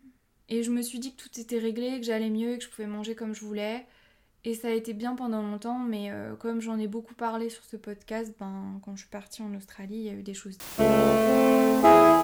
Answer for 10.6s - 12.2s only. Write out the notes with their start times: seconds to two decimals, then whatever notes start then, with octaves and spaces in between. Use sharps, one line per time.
10.78 C#2 A3
11.27 C4
11.84 E2 E4 G#4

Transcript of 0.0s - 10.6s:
et je me suis dit que tout était réglé, que j'allais mieux que je pouvais manger comme je voulais. Et ça a été bien pendant longtemps, mais euh, comme j'en ai beaucoup parlé sur ce podcast, ben, quand je suis partie en Australie, il y a eu des choses